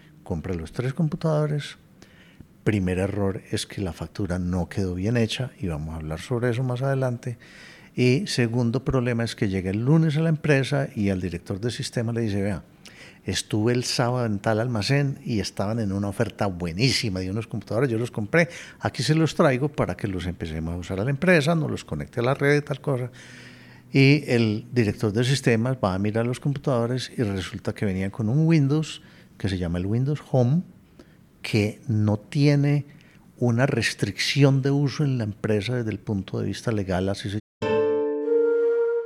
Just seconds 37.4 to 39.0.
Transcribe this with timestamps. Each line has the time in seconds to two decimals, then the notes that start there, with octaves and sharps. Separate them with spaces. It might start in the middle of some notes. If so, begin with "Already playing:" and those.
37.62 D4 A4 C5
38.23 A#4